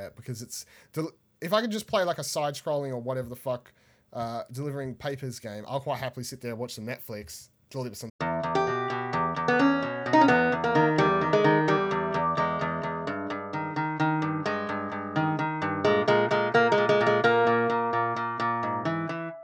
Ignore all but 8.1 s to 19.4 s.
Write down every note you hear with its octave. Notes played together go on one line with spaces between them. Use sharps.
E2
E2
G4
B2
B2
E2
E2
B3
E2 C#4
B2
B2
D#4
C#4
E2 B3
E2
A#3
D#3
E2 G3
D#3
G#3
D#3
E2 G3
E2
E2
E2 G#3
E2
E2
G2
G2
D#3
D#3
D#3
G2
G2 G#3
G2
G2
D#3
D#3
G2
A#2 G#3
A#2 G#3
A#2 G#3
A#2 A#3
G#3
A#2
G#3
A#2
G#3
A#2 A#3
A#2
A#2
A#2
A#2
A#2
G#2
E3
E3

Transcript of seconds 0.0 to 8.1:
it because it's. del- If I could just play like a side-scrolling or whatever the fuck, uh, delivering papers game, I'll quite happily sit there and watch some Netflix, deliver some